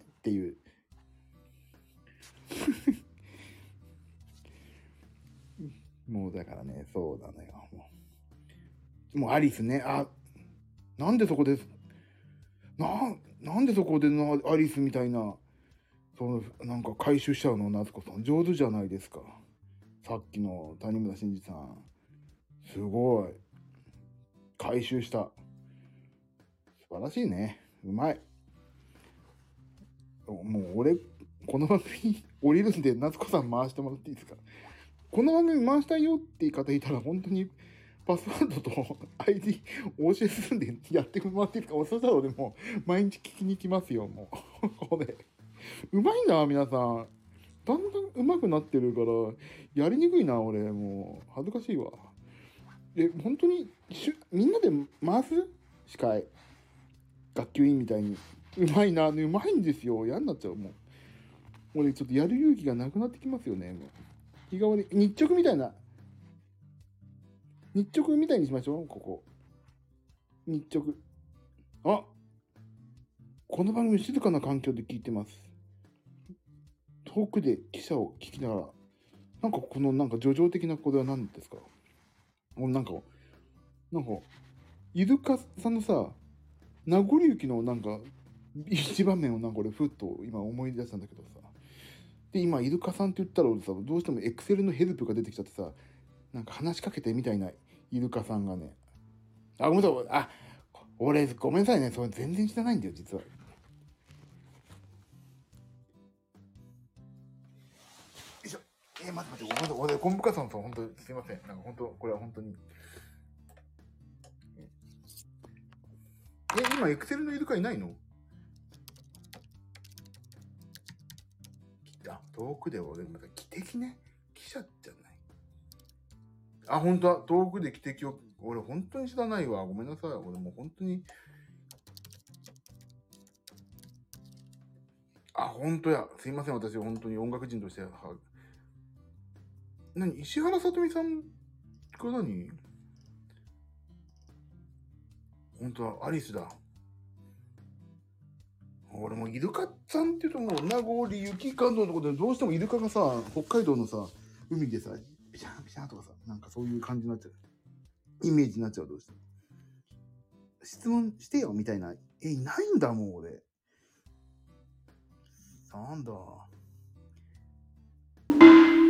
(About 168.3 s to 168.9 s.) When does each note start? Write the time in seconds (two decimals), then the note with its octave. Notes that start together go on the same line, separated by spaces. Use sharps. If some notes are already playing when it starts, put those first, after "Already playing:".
Already playing: D4
168.41 E4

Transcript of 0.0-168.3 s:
っていう。もうだからね、そうなのよ。もう、もうアリスね、あ、なんでそこで、な、なんでそこでな、アリスみたいな、その、なんか回収しちゃうの、夏子さん。上手じゃないですか。さっきの谷村新司さん。すごい。回収した。素晴らしいね。うまい。もう俺、この番組 降りるんで、夏子さん回してもらっていいですか？この番組回したいよって言い方いたら、本当に パスワードと ID お教えするんでやってもらっていいですかおそしたら俺も毎日聞きに行きますよ、もう。これ。うまいな、皆さん。だんだん上手くなってるから、やりにくいな、俺。もう、恥ずかしいわ。え、本当にみんなで回す司会。学級委員みたいに。うまいな、うまいんですよ。嫌になっちゃう、もう。俺、ちょっとやる勇気がなくなってきますよね、もう。日替わり、日直みたいな。日直みたいにしましょう、ここ。日直。あこの番組静かな環境で聞いてます。遠くで記者を聞きながら、なんかこのなんか叙情的なこれは何ですか？俺なんか、なんか、イルカさんのさ、名残雪のなんか、一場面をなんか俺ふっと今思い出したんだけどさ。で、今、イルカさんって言ったら俺さ、どうしてもエクセルのヘルプが出てきちゃってさ、なんか話しかけてみたいなイルカさんがね。あ、ごめんなさい。あ、俺、ごめんなさいね。それ全然知らないんだよ、実は。えー、待って待って、ごめんなさい。コンブカさんさん、本当すいません。なんか本当、これは本当に。え、今、エクセルのイルカいないの？あ、遠くで俺、また汽笛ね。記者じゃない。あ、本当だ。遠くで汽笛を、俺本当に知らないわ。ごめんなさい。俺もう本当に。あ、本当や。すいません。私、本当に音楽人としては、何石原さとみさんが何？本当はアリスだ。俺もイルカさんっていうともう、名残雪感動のところでどうしてもイルカがさ、北海道のさ、海でさ、ピシャンピシャンとかさ、なんかそういう感じになっちゃう。イメージになっちゃう、どうして。質問してよ、みたいな。え、いないんだもん、俺。なんだ？